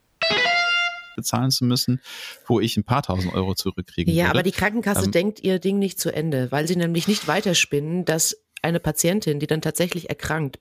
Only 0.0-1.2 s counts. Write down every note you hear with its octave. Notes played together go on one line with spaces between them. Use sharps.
E5
G#4
B4
F5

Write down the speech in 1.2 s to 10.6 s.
bezahlen zu müssen, wo ich ein paar tausend Euro zurückkriegen Ja, würde. aber die Krankenkasse ähm, denkt ihr Ding nicht zu Ende, weil sie nämlich nicht weiterspinnen, dass eine Patientin, die dann tatsächlich erkrankt